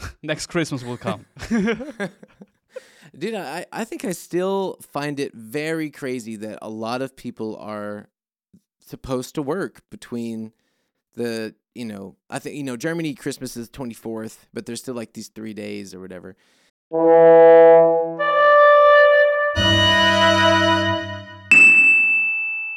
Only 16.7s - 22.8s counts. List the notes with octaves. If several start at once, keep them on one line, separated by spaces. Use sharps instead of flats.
E3
D5
G2 E4 D#5 F#6
E7